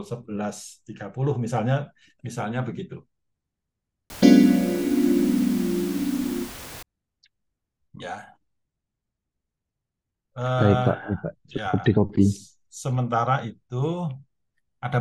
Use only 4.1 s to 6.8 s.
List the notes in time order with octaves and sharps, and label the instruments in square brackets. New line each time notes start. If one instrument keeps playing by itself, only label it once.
[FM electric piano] F#3 G#3 B3 C#4 D4 F4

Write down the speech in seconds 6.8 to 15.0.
Ya. Baik, Eh, Pak. Baik, Pak. ya. Copy. Sementara itu ada